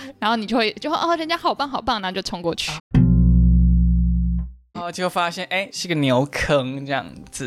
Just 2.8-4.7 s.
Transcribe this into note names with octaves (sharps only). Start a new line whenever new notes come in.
B1 F3